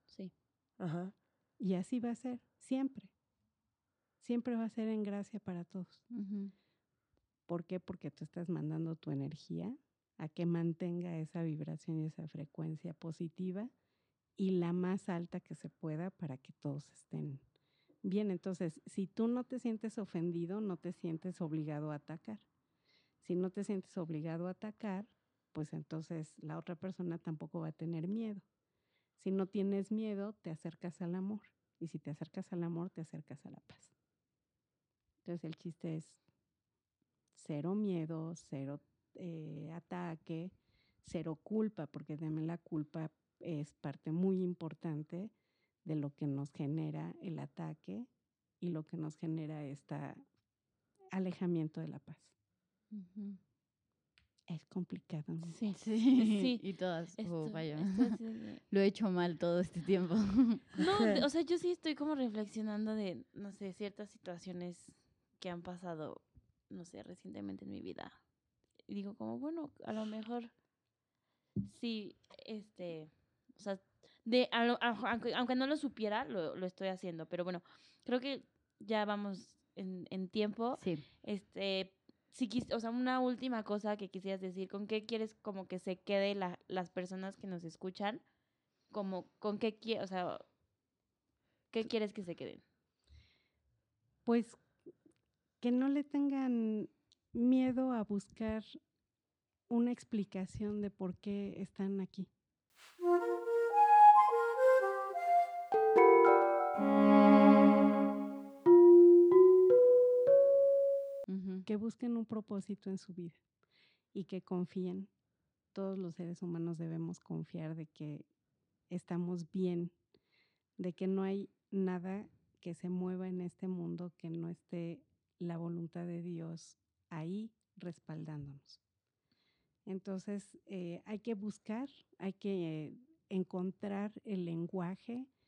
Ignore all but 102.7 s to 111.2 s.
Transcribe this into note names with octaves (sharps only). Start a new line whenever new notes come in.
F4
A#4
A#4
G#5
C6
A#4
C5
G4
F5
A4 G5
F4 G4 A#4 F#5 B5 C#7
D5 F#5 G5 E6 F6
D5
G#3 C#4
F4
F#4
B4
C#5